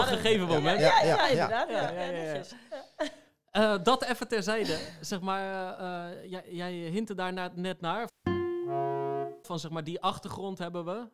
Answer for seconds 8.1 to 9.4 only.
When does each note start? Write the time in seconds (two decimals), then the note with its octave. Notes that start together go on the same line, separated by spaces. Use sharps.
8.26 F4
8.64 C#3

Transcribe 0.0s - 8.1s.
een gegeven moment. Ja, ja, Ja, ja, inderdaad. Eh, dat even terzijde. Zeg maar, eh, jij, jij hintte daar net naar.